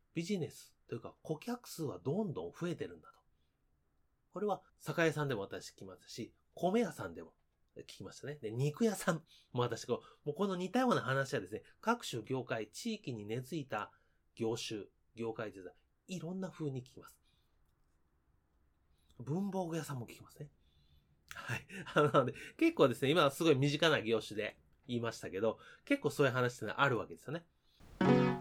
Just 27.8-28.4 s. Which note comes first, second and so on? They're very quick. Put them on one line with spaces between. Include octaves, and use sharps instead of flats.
F#3 C#3 B3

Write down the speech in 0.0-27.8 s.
ビジネスというか顧客数はどんどん増えてるんだと。これは酒屋さんでも私聞きますし、米屋さんでも聞きましたね。で、肉屋さんも私こう、もうこの似たような話はですね、各種業界、地域に根付いた業種、業界でいろんな風に聞きます。文房具屋さんも聞きますね。はい。なので、結構ですね、今はすごい身近な業種で言いましたけど、結構そういう話ってのはあるわけですよね。